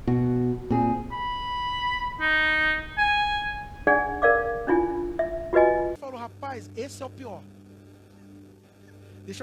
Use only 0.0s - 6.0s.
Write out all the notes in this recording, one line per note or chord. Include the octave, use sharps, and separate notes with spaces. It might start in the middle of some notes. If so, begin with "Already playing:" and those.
B2 F#4
A#2 C4 G#4
B5
D#4
G#5
D4 D#4 G#4 D5 F#5 G#5
A#4 D5 F5 D6
C#4 D4 E4 F4 G#5
E5
F4 F#4 B4 D#5 G#5